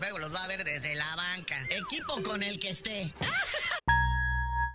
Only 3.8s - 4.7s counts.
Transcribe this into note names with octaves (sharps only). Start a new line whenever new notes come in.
B1 A#5 G#6